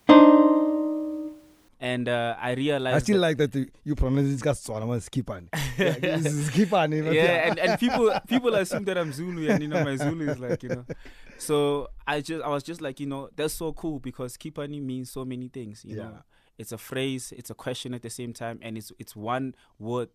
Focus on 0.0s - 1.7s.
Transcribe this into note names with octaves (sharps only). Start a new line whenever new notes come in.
D4 D#4 C5